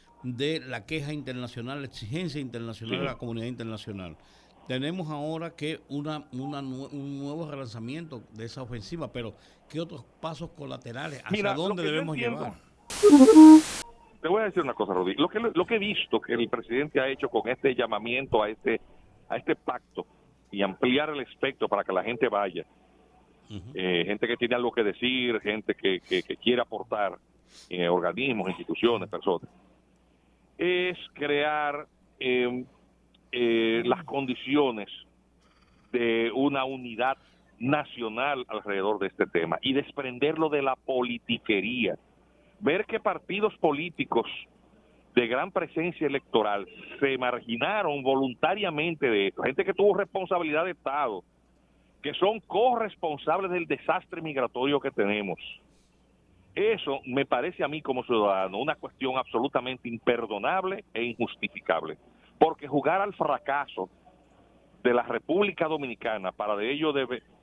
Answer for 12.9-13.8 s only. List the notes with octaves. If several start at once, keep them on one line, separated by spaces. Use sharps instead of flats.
G#4
D4
C4
A4
D#4